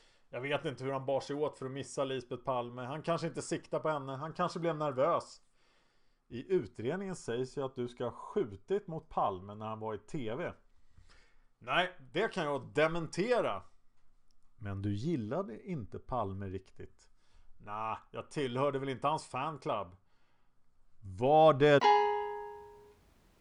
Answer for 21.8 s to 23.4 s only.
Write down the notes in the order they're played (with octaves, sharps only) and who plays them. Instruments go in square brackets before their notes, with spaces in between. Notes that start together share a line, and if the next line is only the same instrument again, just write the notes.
[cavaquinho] G#4 A#5 B5